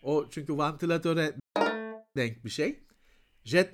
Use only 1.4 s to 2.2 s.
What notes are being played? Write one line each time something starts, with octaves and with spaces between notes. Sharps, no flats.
G#3
A#4
A3